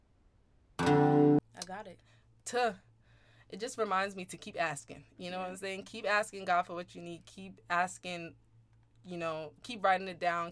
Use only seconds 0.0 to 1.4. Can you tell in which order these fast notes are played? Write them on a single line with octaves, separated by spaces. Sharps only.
F2 G3 D3